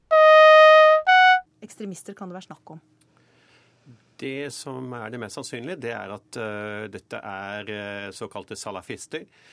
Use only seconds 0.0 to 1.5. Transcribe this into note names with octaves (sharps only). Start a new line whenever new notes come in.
D#5
F#5